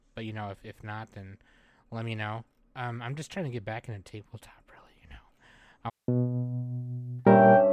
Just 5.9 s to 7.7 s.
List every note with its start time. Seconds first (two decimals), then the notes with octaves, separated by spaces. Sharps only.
6.08 B2
7.26 G2 A#2 G3 C#4 A#4 E5 G5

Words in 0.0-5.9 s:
But you know, if if not, then let me know. Um, I'm just trying to get back into tabletop really. You know, I